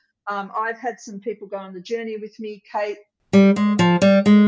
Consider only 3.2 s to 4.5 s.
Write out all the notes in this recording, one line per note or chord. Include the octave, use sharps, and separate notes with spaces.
G3
G#3
F3
G3
G#3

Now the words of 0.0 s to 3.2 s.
um, I've had some people go on the journey with me, Kate,